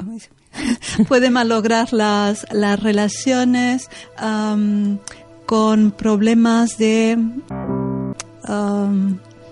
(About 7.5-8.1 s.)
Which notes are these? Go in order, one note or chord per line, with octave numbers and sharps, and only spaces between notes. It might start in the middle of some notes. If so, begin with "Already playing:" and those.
Already playing: C2 C3 G3
C2 C3 G3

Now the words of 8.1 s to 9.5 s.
um,